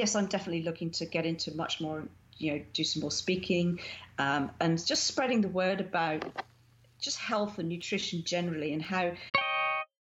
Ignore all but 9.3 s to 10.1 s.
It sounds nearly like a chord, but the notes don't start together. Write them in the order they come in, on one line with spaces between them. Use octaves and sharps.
C#5 G5 D#5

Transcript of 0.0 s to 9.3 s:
yes, I'm definitely looking to get into much more, you know, do some more speaking um, and just spreading the word about just health and nutrition generally and how,